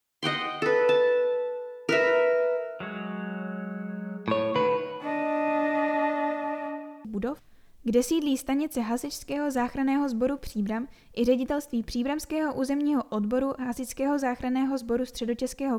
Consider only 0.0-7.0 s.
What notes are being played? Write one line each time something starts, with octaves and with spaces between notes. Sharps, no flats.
D#5 F#5 G5 C6
A4 B4
A5
A#4 B4 E5
F#3 G#3 C#5
A2 C#5
D#3 A3 F#4 B4
D4 D#5